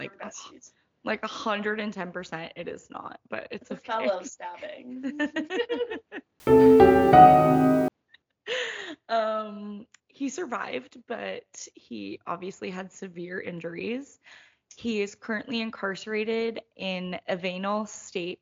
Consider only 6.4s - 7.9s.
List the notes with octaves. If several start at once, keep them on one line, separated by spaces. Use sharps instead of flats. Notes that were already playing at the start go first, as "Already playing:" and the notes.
C3 A4
F#3 G4
D#3 D#5 F#5
C3